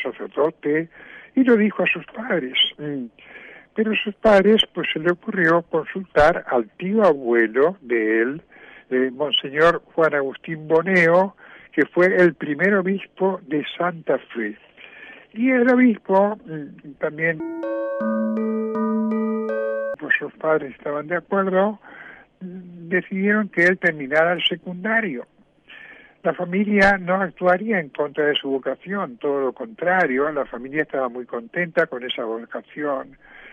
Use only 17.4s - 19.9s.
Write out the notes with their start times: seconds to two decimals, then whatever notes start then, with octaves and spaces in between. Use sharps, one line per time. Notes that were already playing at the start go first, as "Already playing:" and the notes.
Already playing: E4
17.63 C#5
18.00 A3
18.37 A4
18.75 A3
19.11 A4
19.49 C#5